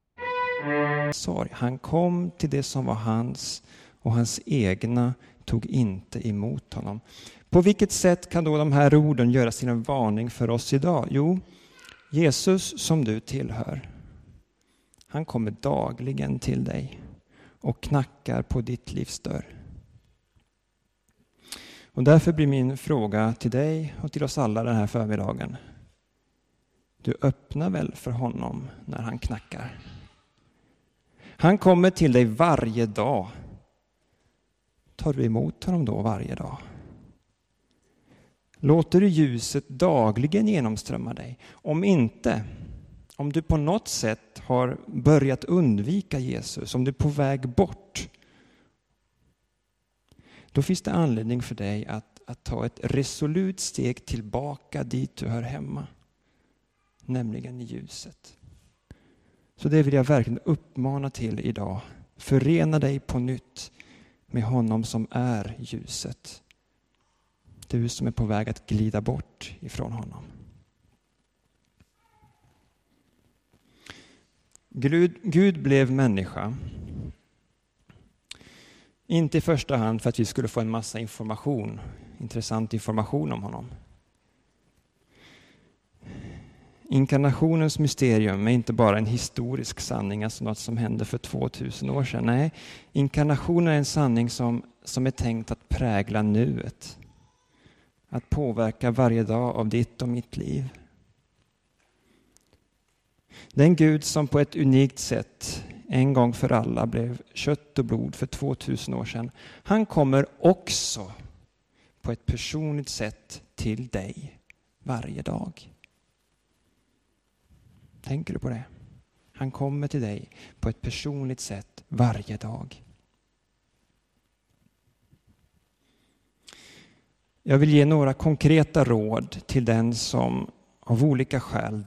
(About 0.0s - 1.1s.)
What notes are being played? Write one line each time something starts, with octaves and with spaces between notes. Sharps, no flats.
B4
D3